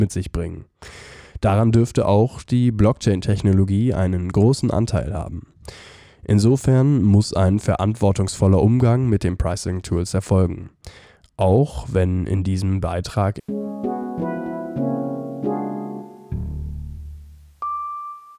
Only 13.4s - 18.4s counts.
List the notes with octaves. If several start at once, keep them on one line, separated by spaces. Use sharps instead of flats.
G#3 C#4
B3 F#4 G#4
F3 E4 B4
E4
C#3 A#3 C4 C#4
G#3 D4 F4 F#4 G#4
D1
D6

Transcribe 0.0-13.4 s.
mit sich bringen. Daran dürfte auch die Blockchain-Technologie einen großen Anteil haben. Insofern muss ein verantwortungsvoller Umgang mit den Pricing-Tools erfolgen. Auch wenn in diesem Beitrag